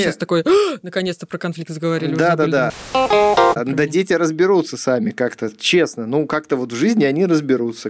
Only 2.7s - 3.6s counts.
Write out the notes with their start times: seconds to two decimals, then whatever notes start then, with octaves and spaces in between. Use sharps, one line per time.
2.95 C4
3.10 G#3 G#4
3.37 F4 G4 A#4 C5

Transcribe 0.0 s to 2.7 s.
сейчас такой, «А, наконец-то про конфликт заговорили. уже Да, да, забыли да.